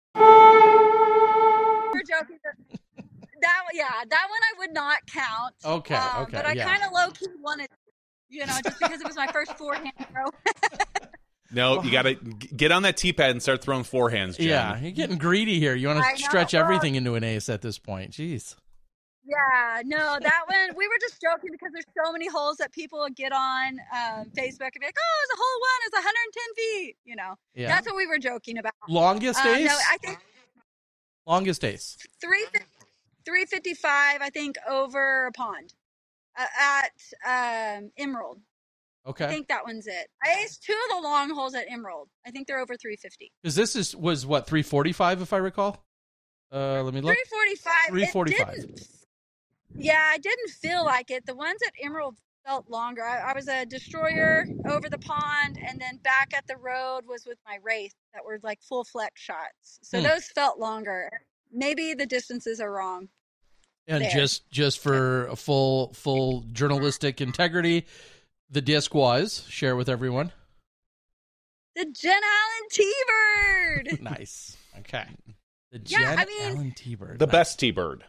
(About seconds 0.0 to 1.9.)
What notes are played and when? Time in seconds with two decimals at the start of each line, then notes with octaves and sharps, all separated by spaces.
0.19 A4
0.73 A4